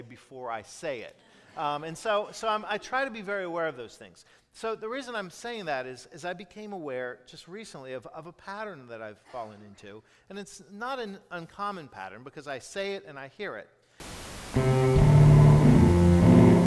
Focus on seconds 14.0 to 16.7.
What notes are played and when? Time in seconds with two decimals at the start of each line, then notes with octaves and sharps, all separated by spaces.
14.56 C3
14.96 D1 G1
15.60 D2 B2
15.75 F2
16.22 G#2 B2 F3